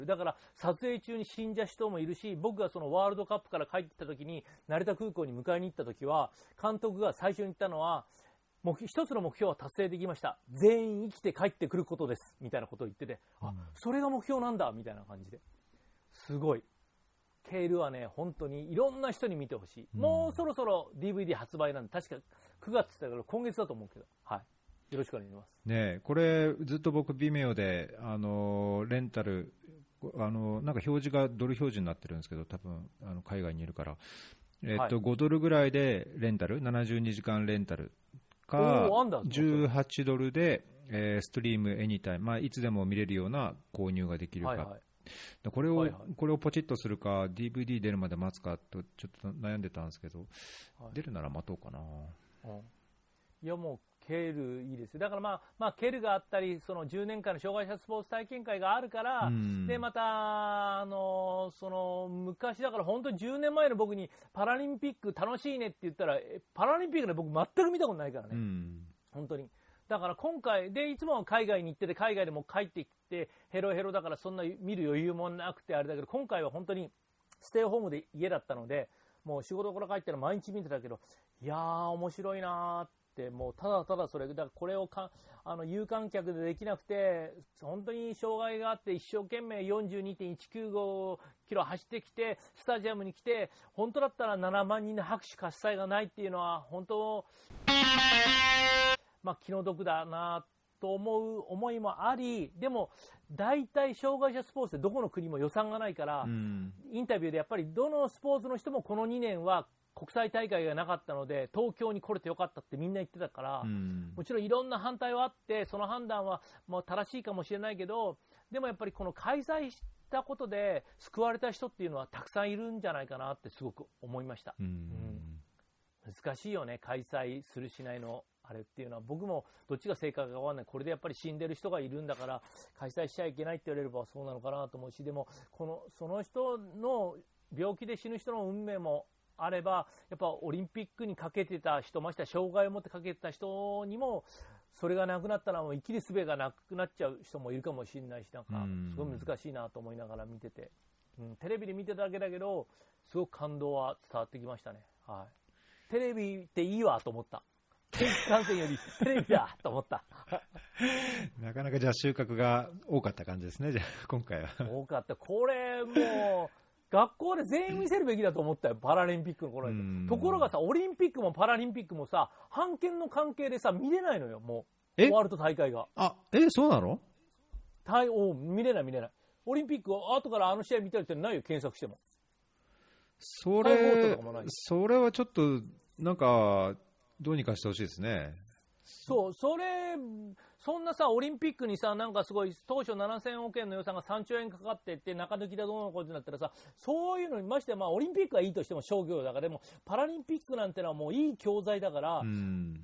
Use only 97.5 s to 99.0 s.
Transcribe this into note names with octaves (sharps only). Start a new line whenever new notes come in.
C#4
C4
C4
A#3
C4